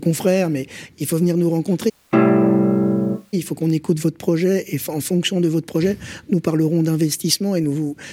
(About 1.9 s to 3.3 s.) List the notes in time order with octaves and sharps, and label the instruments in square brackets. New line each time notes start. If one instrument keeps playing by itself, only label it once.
[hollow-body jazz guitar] C2 A2 G3 E4